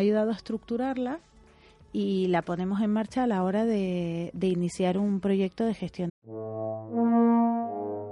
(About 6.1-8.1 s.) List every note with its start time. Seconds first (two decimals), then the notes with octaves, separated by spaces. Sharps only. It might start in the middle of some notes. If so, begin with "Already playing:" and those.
6.26 A2
6.91 A#3
7.63 G#2